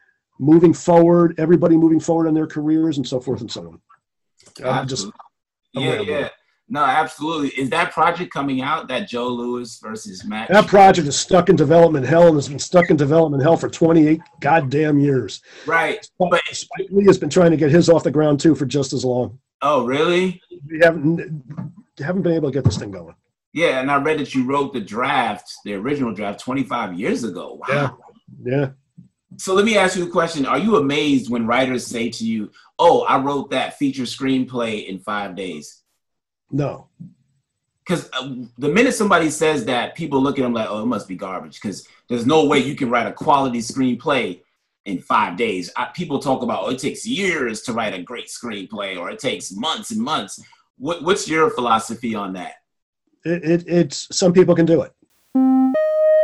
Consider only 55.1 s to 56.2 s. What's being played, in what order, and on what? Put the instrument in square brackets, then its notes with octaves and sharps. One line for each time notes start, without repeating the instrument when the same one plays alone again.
[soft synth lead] C4
D#5